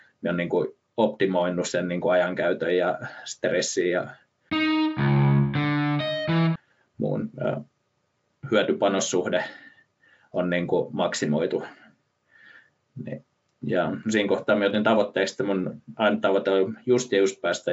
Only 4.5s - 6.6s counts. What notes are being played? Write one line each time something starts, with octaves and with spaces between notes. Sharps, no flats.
D#4
C#2
D3
D#5
E3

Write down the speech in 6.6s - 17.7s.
muun hyötypanossuhde on niin kuin maksimoitu. Ja siinä kohtaa mä otin tavoitteeksi, että mun aina tavoite on just ja just päästä